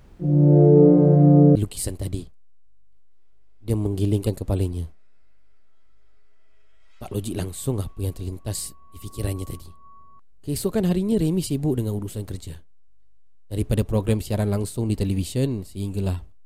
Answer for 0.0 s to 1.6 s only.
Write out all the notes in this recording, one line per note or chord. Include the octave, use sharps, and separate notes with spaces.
D3 F3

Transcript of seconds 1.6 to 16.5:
lukisan tadi. Dia menggilingkan kepalanya. Tak logik langsung apa yang terlintas di fikirannya tadi. Keesokan harinya Remy sibuk dengan urusan kerja. Daripada program siaran langsung di televisyen sehinggalah